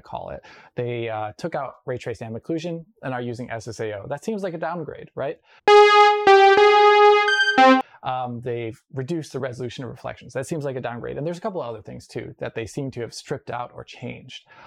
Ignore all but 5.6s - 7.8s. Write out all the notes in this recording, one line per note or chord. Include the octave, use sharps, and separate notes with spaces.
G#4
G4
G#4
G6
C4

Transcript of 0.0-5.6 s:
call it. They uh, took out ray tracing and occlusion and are using SSAO. That seems like a downgrade, right?